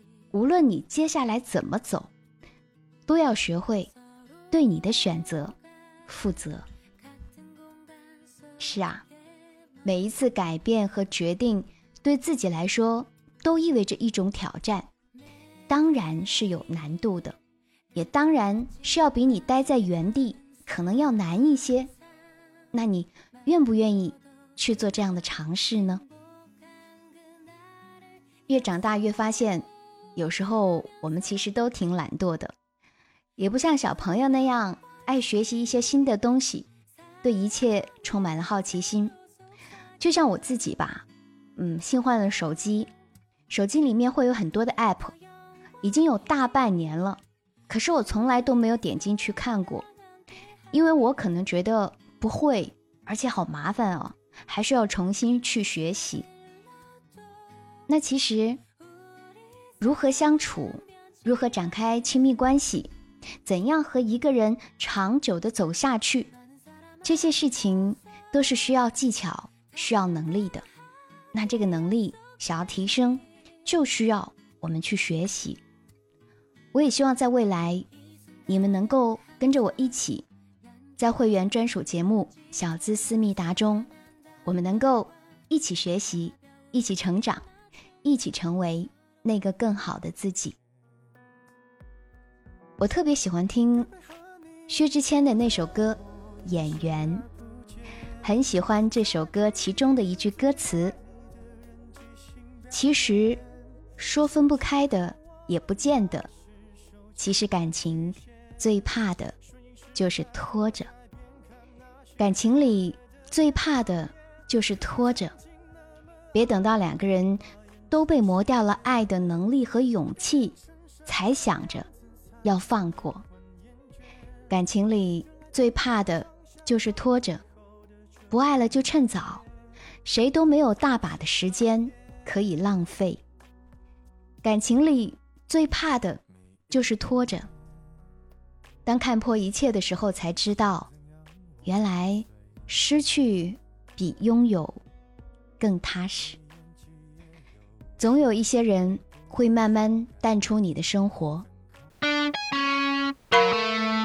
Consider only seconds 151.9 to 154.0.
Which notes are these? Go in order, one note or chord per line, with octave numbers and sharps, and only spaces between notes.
D4
G#5
C#4
F#3 A#4 F5 B5
A3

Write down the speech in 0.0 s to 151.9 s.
无论你接下来怎么走，都要学会对你的选择负责。是啊，每一次改变和决定，对自己来说。都意味着一种挑战，当然是有难度的，也当然是要比你待在原地可能要难一些。那你愿不愿意去做这样的尝试呢？越长大越发现，有时候我们其实都挺懒惰的，也不像小朋友那样爱学习一些新的东西，对一切充满了好奇心。就像我自己吧，嗯，新换了手机。手机里面会有很多的 app，已经有大半年了，可是我从来都没有点进去看过，因为我可能觉得不会，而且好麻烦哦，还是要重新去学习。那其实，如何相处，如何展开亲密关系，怎样和一个人长久的走下去，这些事情都是需要技巧、需要能力的。那这个能力想要提升。就需要我们去学习。我也希望在未来，你们能够跟着我一起，在会员专属节目《小资思密达》中，我们能够一起学习，一起成长，一起成为那个更好的自己。我特别喜欢听薛之谦的那首歌《演员》，很喜欢这首歌其中的一句歌词，其实。说分不开的也不见得，其实感情最怕的就是拖着。感情里最怕的就是拖着，别等到两个人都被磨掉了爱的能力和勇气，才想着要放过。感情里最怕的就是拖着，不爱了就趁早，谁都没有大把的时间可以浪费。感情里最怕的，就是拖着。当看破一切的时候，才知道，原来失去比拥有更踏实。总有一些人会慢慢淡出你的生活，